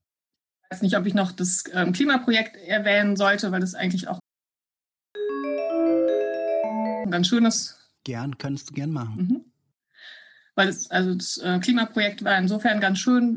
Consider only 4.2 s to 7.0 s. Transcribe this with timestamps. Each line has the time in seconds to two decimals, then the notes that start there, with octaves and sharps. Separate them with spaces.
5.15 G#4
5.29 C#4
5.44 D5
5.58 E5
5.70 E4
5.86 C5
6.08 G#4
6.21 E5
6.34 E5
6.48 D5
6.64 A3
6.85 B4